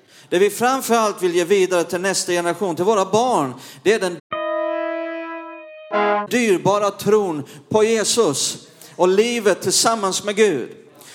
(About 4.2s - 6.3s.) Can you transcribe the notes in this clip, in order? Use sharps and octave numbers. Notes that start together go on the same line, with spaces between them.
E4 D#5
G#3 B3 E4 F5